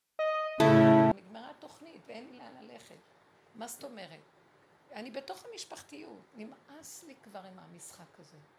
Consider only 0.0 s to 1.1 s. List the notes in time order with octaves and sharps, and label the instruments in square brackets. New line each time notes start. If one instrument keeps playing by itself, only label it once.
[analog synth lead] D#5
[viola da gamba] A2 C#3 [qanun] A3 [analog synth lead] E4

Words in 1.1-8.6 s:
נגמרה התוכנית ואין לי לאן ללכת. מה זאת אומרת? אני בתוך המשפחתיות, נמאס לי כבר עם המשחק הזה.